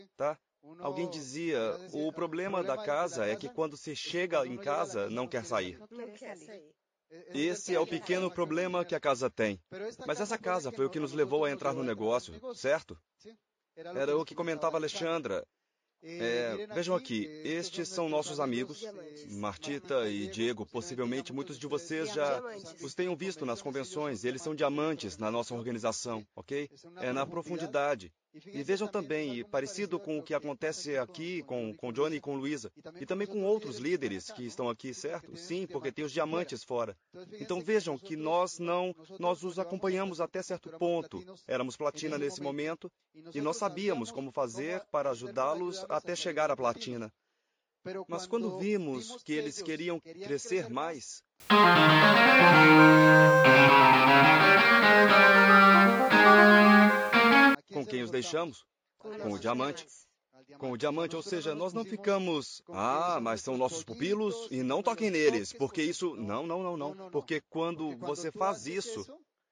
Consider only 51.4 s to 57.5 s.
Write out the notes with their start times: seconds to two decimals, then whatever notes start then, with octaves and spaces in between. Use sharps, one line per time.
51.51 G#3 G#4
51.63 F3
51.76 D#3 D#5
51.90 D#3
52.01 G#3 C#5
52.15 A#3
52.27 C4 C#5
52.41 F3 C5
52.53 D#3 A#4
52.78 C5
53.46 C3
53.55 C#3
53.69 C#3
53.81 C3
53.94 C3
54.07 C#3 C#5
54.24 D#3 C#5
54.41 G3 C#5
54.58 A#3 C#5
54.71 C#5
54.83 G#3 C5
54.96 C5
55.09 G3 D#5
55.22 C5
55.35 A#4
55.48 G#4
55.61 G4
55.73 F4
55.86 A#3
55.99 C4
56.12 G#3 D#4
56.25 G4
56.38 F4
56.50 F4
56.64 G4
56.89 C5
57.14 A#3 A#4
57.32 C#4 A#4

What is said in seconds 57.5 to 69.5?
com quem os deixamos? Com o diamante. Com o diamante, ou seja, nós não ficamos, ah, mas são nossos pupilos e não toquem neles, porque isso. Não, não, não, não. Porque quando você faz isso,